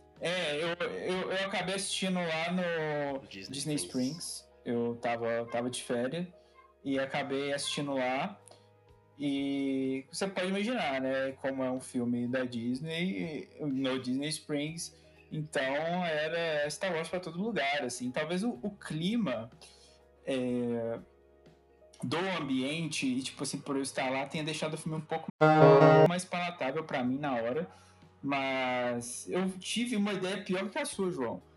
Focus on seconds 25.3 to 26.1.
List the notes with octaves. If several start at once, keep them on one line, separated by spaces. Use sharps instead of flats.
D#3
C#3
D#3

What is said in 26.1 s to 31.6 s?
mais palatável para mim na hora. Mas eu tive uma ideia pior que a sua, João,